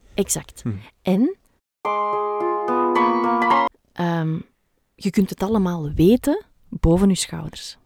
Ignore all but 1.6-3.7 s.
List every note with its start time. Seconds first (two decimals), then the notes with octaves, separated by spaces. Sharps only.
1.85 G#3 C6 D6
2.13 G#3
2.40 F4
2.68 B3
2.95 A#3 B5 C#6
3.24 A#3
3.42 B5
3.50 C#4 A#5 C6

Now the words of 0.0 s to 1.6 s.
Exact. Hm. En